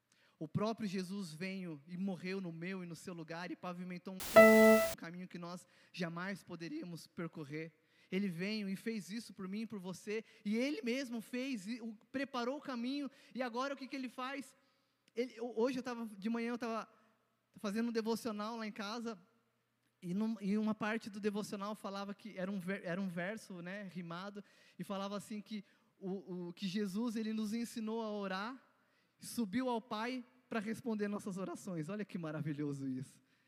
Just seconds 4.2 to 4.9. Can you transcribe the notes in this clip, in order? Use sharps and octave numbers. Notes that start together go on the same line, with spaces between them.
A3 E5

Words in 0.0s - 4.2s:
O próprio Jesus veio e morreu no meu e no seu lugar e pavimentou um